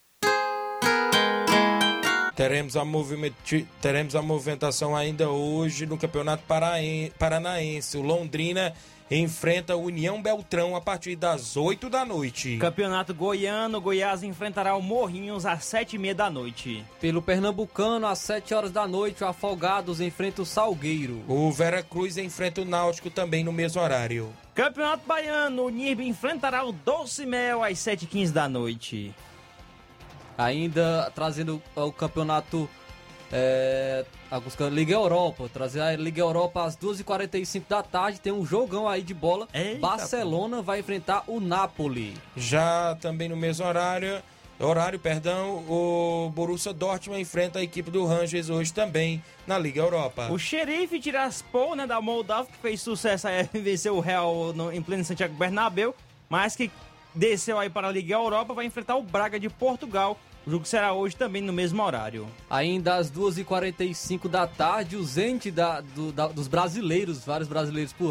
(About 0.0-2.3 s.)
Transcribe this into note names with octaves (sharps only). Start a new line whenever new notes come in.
G#4 C5
B3 G#4 A#4
G#3 G5
G#3 A#3 E4
G5
F#4 F5 A#5